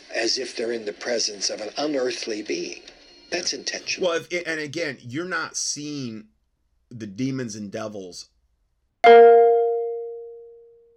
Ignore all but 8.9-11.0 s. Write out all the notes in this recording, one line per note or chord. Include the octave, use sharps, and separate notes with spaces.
A#4 F5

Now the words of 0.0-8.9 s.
as if they're in the presence of an unearthly being. That's intentional. Well, if, and again, you're not seeing the demons and devils